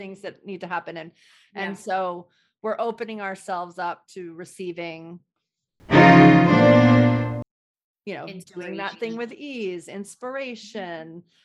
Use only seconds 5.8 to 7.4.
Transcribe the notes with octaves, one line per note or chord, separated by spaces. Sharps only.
C#3 E3 F3 D#4 F4
A#2 B3 D4 C5